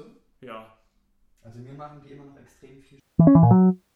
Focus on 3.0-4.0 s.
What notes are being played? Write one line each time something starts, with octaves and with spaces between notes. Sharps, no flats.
E3
C#4
E3
A#2
F#3